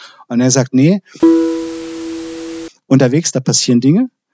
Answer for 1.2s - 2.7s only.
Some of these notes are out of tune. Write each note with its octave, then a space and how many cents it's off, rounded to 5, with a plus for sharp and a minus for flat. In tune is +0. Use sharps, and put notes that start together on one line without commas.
E4 +0 B4 -25